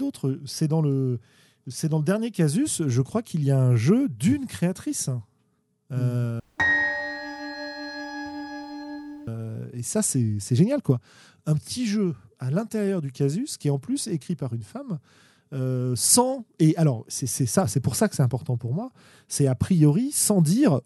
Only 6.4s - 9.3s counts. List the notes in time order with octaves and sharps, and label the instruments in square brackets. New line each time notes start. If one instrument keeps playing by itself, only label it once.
[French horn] D4 [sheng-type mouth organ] G#5 [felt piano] A#6